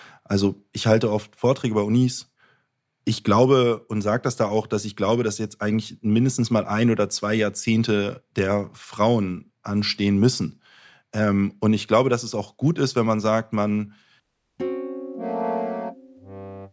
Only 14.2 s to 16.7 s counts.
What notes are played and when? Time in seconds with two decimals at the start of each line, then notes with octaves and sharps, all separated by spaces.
14.60 C4 C#4 F#4
15.16 F#3 A3 A#3
16.19 G2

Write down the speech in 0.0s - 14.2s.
Also ich halte oft Vorträge bei Unis. Ich glaube und sage das da auch, dass ich glaube, dass jetzt eigentlich mindestens mal ein oder zwei Jahrzehnte der Frauen anstehen müssen. Ähm, und ich glaube, dass es auch gut ist, wenn man sagt, man